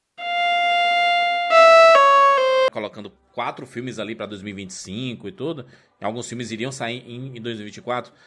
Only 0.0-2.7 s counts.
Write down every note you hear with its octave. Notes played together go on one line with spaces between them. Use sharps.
F5
E5
C#5
C5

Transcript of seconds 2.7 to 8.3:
Colocando quatro filmes ali pra 2025 e tudo. Alguns filmes iriam sair em, em 2024.